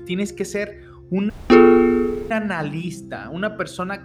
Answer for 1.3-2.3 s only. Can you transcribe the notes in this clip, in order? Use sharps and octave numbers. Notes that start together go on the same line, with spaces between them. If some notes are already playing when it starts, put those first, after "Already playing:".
B3 F4 G#4 A4